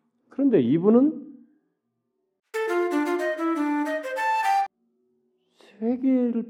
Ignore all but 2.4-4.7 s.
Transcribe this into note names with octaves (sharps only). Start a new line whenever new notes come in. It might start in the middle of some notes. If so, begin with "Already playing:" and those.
A4
F4
D4
F4
D#5
E4
D4
D#5
C5
A5
G5